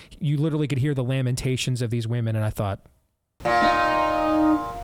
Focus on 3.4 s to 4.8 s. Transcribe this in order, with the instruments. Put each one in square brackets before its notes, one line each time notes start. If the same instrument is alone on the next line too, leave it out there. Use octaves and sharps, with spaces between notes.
[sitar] A#2
[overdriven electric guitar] D#4